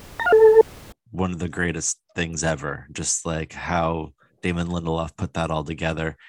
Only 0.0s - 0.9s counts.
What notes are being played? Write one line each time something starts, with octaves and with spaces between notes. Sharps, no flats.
A#5
F5
A4